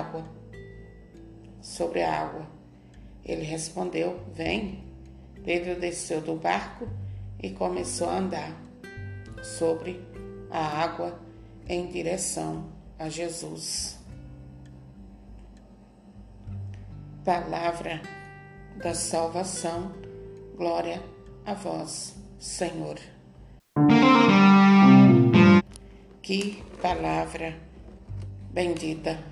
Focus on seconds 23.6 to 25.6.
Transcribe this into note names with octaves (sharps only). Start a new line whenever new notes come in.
D3
A#3
C4
A#3
G3
C3
A#2
G2 F3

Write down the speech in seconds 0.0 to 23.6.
água. Sobre a água. Ele respondeu: Vem. Pedro desceu do barco e começou a andar sobre a água em direção a Jesus. Palavra da salvação, glória a vós, Senhor.